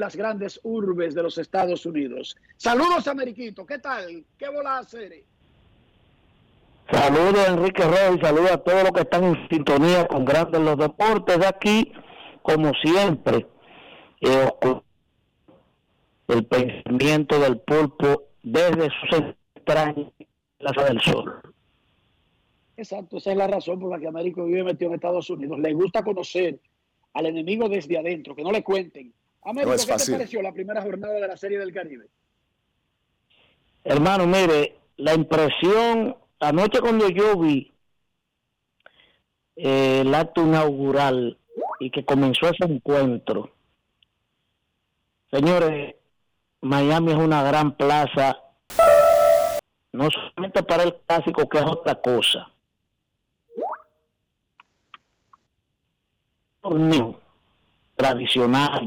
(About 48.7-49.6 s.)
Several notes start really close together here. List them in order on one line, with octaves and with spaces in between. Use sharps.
E5 F5 D5